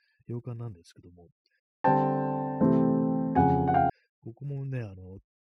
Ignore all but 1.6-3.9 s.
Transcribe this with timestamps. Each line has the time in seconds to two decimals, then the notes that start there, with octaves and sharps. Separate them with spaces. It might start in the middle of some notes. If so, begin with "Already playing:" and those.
1.84 D3 G3 C4 G5 A5
2.61 C3 E3 A3 C4
3.35 F2 C#3 F3 F#5 G#5
3.68 F#5
3.74 F5 G5